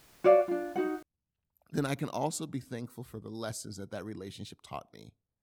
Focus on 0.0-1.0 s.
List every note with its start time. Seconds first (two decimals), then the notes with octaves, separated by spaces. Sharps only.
0.24 F#4 C#5 D5 F5
0.48 D4 F4
0.76 D#4 F#4 F#5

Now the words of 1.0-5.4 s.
then I can also be thankful for the lessons that that relationship taught me.